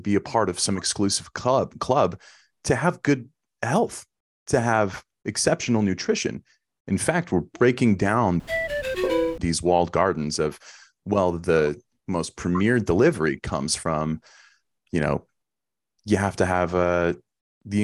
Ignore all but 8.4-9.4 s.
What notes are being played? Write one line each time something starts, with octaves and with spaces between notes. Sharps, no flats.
E5
D5
C5
F#4
C5
E4 B4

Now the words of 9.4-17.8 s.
these walled gardens of, well, the most premier delivery comes from, you know, you have to have uh, the